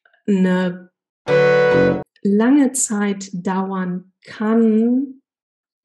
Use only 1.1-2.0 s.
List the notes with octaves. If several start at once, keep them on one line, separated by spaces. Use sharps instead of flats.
D3 F#3 B4
F#1 D#4